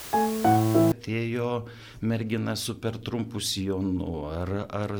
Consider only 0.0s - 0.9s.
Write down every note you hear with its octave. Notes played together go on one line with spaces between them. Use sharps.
A3 G#5
A2 F#5
E3 E5